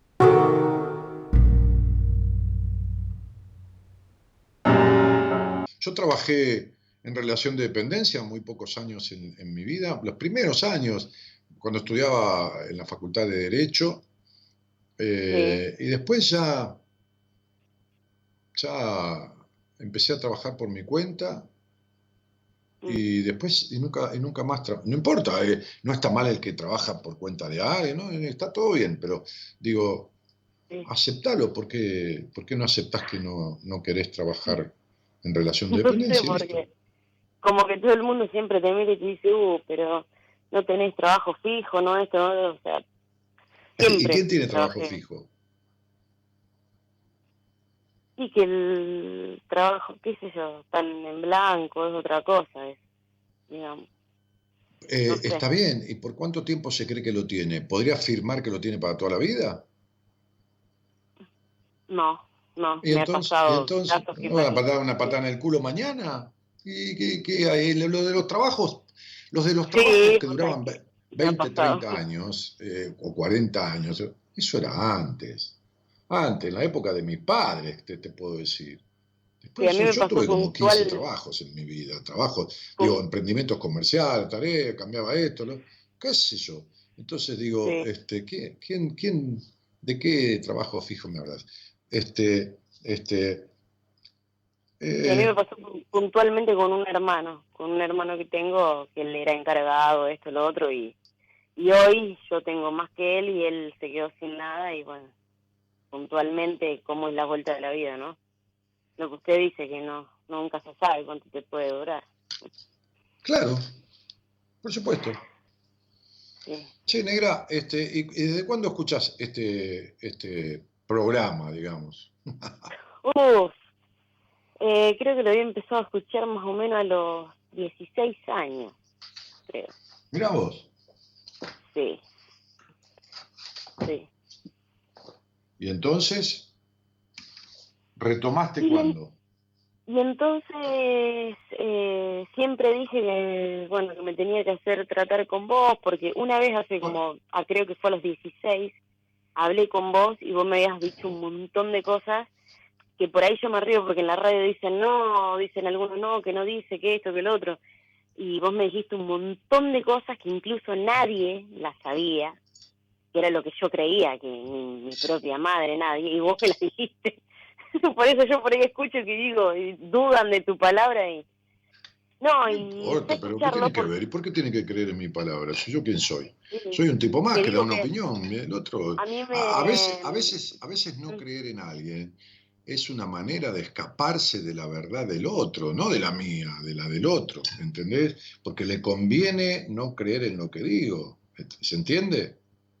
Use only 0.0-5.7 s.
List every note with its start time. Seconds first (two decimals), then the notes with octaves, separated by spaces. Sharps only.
0.20 C3 D#3 F#4 A4
1.33 A#1 F#2
4.65 F#2 A#2 G3 G#3
5.31 F#2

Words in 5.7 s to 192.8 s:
Yo trabajé en relación de dependencia muy pocos años en, en mi vida. Los primeros años, cuando estudiaba en la Facultad de Derecho. eh, Y después ya, ya empecé a trabajar por mi cuenta. Y después, y nunca, y nunca más, no importa, eh, no está mal el que trabaja por cuenta de alguien, ¿no? está todo bien, pero digo, Sí. aceptalo, ¿por qué, por qué no aceptás que no, no querés trabajar en relación de dependencia? porque como que todo el mundo siempre te mira y te dice, uh, pero no tenés trabajo fijo, no esto, no, o sea, ¿Y quién tiene trabajo trabajé. fijo? Y que el trabajo, qué sé yo, tan en blanco, es otra cosa, es, digamos. Eh, No sé. Está bien, ¿y por cuánto tiempo se cree que lo tiene? ¿Podría afirmar que lo tiene para toda la vida? No, no, Y me entonces, ha pasado entonces casos que ¿no van a patar una patada en el culo mañana. ¿Y qué, qué hay? Lo de los trabajos, los de los Sí, trabajos que duraban me ve- ha 20, pasado. 30 años eh, o 40 años, eso era antes. Antes, en la época de mis padres, te, te puedo decir. Después Sí, yo tuve como 15 puntual- trabajos en mi vida, trabajos, ¿Cómo? digo, emprendimientos comerciales, tareas, cambiaba esto, lo- qué sé yo. Entonces digo, Sí. este, ¿quién, quién, quién, ¿de qué trabajo fijo me hablas? Este, este, Y a mí eh, me pasó puntualmente con un hermano, con un hermano que tengo, que él era encargado, esto, lo otro, y, y hoy yo tengo más que él y él se quedó sin nada y bueno, puntualmente cómo es la vuelta de la vida, ¿no? Lo que usted dice, que no nunca se sabe cuánto te puede durar. claro, por supuesto. Sí. Che, negra, este, ¿y, y desde cuándo escuchas este, este programa, digamos? Uf, eh, creo que lo había empezado a escuchar más o menos a los 16 años, creo. Mirá vos. Sí. Sí. ¿Y entonces? ¿Retomaste Y- cuándo? Y entonces eh, siempre dije que, bueno, que me tenía que hacer tratar con vos, porque una vez hace como, ah, creo que fue a los 16, hablé con vos y vos me habías dicho un montón de cosas que por ahí yo me río porque en la radio dicen no, dicen algunos no, que no dice, que esto, que lo otro. Y vos me dijiste un montón de cosas que incluso nadie las sabía, que era lo que yo creía, que ni mi propia madre, nadie, y vos me las dijiste. por eso yo por ahí escucho que digo, y dudan de tu palabra y... No, No y... importa, empecé a pero ¿qué tiene que ver? ¿Y por qué tiene que creer en mi palabra? Si yo quién soy. Soy un tipo más que da una que- opinión. El otro. A mí me- A, a veces, a veces, a veces no Mm. creer en alguien es una manera de escaparse de la verdad del otro, no de la mía, de la del otro, ¿entendés? Porque le conviene no creer en lo que digo. ¿Se entiende?